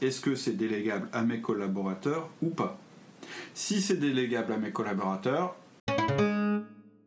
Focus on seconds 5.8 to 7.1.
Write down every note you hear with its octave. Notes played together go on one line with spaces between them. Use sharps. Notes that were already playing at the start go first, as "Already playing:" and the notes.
C#4
E4
C#3
G#3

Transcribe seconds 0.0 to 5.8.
Est-ce que c'est délégable à mes collaborateurs ou pas? Si c'est délégable à mes collaborateurs,